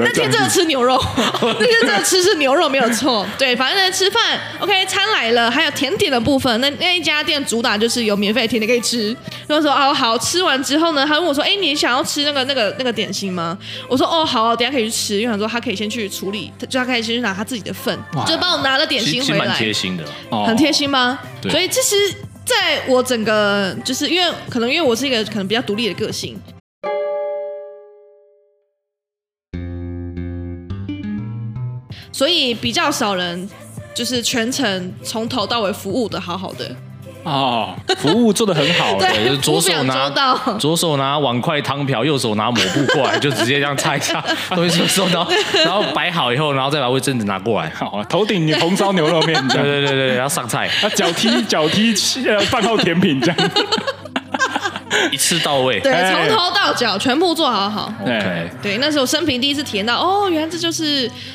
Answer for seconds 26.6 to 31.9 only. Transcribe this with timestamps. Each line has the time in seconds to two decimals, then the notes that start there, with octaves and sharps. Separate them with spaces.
26.84 G#4 D5
29.54 F2
30.17 F2
30.70 G2
30.89 D4
31.03 G#3
31.18 A#2
31.56 B2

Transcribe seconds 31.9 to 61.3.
所以比较少人，就是全程从头到尾服务的好好的。哦，服务做的很好， 对，左手拿左手拿碗筷汤瓢，右手拿抹布过来， 就直接这样擦一下，东西收到，然后摆好以后，然后再把卫生纸拿过来，好，头顶红烧牛肉面， 对对对对，然后上菜，啊，脚踢脚踢呃饭后甜品这样，一次到位，对，从头到脚全部做好好，对。对，那是我生平第一次体验到，哦，原来这就是。